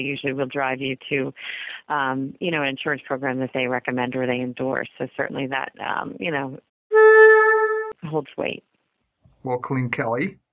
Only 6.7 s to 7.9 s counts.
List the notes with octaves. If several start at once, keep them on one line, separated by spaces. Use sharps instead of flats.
A4